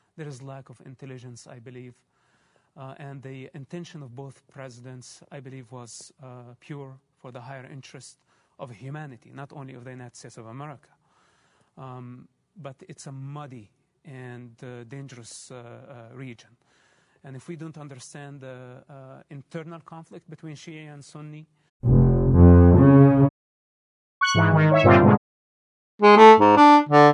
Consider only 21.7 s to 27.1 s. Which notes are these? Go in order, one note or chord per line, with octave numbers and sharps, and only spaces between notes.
F1
F2
C#3
C#6 F#6
G#2 E3
D#3
C#5 E5
G2 A#2 D3 G3 C4 F4
G#2 B2 D3 G#3
G#3
A3
G#2
D4
D3